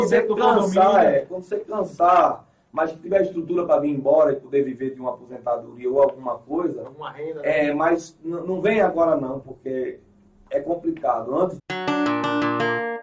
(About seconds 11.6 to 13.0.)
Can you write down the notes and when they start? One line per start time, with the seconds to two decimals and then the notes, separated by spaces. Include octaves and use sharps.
11.70 F#3
11.88 D4
12.06 A#2
12.24 D4
12.42 A#2
12.60 A#3